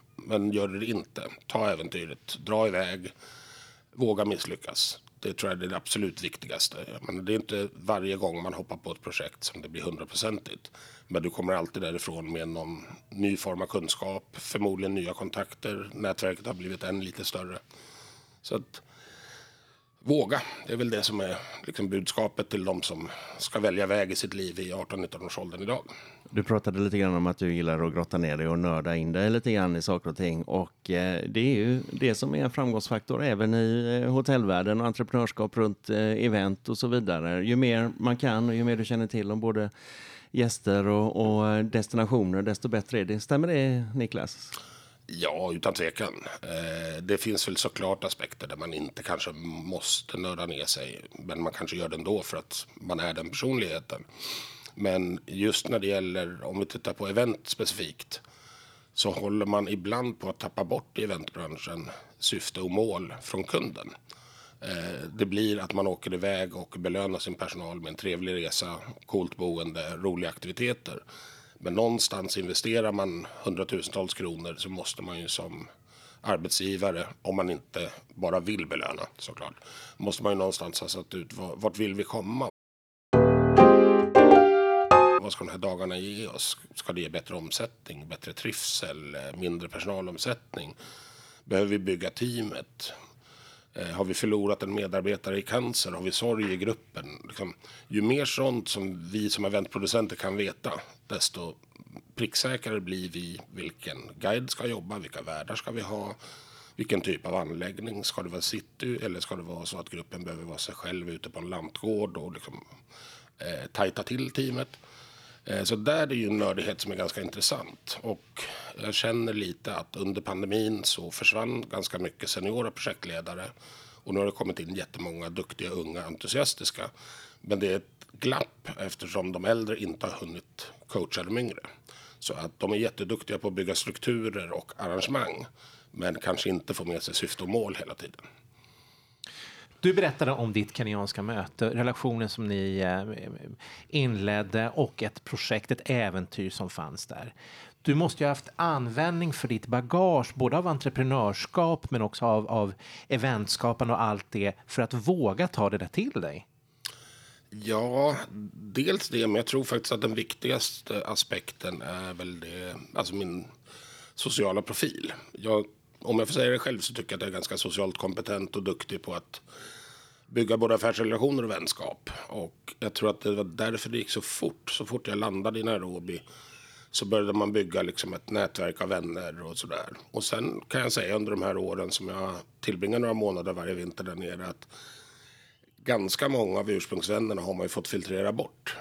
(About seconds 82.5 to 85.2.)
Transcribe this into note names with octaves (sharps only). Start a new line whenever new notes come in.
D#1 B4
G#3 C4 F4 G4 G#4
A#3 D4 D#4 F#4 G4 C5
G4 F5
F#4 C5 G#5 A5 D#6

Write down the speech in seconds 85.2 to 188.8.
Vad ska de här dagarna ge oss? Ska det ge bättre omsättning, bättre trivsel, eh, mindre personalomsättning? Behöver vi bygga teamet? Eh, har vi förlorat en medarbetare i cancer? Har vi sorg i gruppen? Liksom, ju mer sånt som vi som eventproducenter kan veta, desto pricksäkrare blir vi vilken guide ska jobba, vilka värdar ska vi ha, vilken typ av anläggning. Ska det vara city eller ska det vara så att gruppen behöver vara sig själv ute på en lantgård och liksom, eh, tajta till teamet. Eh, så där är det ju en nördighet som är ganska intressant. Och jag känner lite att under pandemin så försvann ganska mycket seniora projektledare. Och nu har det kommit in jättemånga duktiga, unga, entusiastiska. Men det är ett glapp eftersom de äldre inte har hunnit coacha de yngre. Så att de är jätteduktiga på att bygga strukturer och arrangemang. Men kanske inte får med sig syfte och mål hela tiden. Du berättade om ditt kenyanska möte, relationen som ni eh, inledde och ett projekt, ett äventyr som fanns där. Du måste ju ha haft användning för ditt bagage, både av entreprenörskap men också av, av eventskapande och allt det, för att våga ta det där till dig. Ja, dels det, men jag tror faktiskt att den viktigaste aspekten är väl det, alltså min sociala profil. Jag, om jag får säga det själv så tycker jag att jag är ganska socialt kompetent och duktig på att bygga både affärsrelationer och vänskap. Och jag tror att det var därför det gick så fort. Så fort jag landade i Nairobi så började man bygga liksom ett nätverk av vänner och sådär. Och sen kan jag säga under de här åren som jag tillbringar några månader varje vinter där nere att ganska många av ursprungsvännerna har man ju fått filtrera bort.